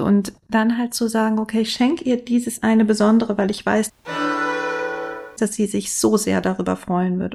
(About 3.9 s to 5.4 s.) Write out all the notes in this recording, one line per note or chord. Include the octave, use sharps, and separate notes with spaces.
E2 A2 D4 B4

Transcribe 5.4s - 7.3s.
dass sie sich so sehr darüber freuen wird.